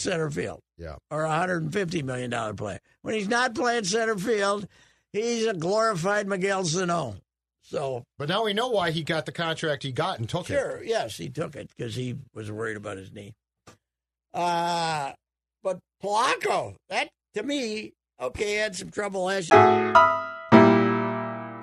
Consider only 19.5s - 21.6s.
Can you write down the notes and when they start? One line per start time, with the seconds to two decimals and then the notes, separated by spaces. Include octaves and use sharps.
19.51 A2 F#4 G#4 E5 G#5
19.95 E5 B5 D#6 F6
20.52 A#2 G3 E4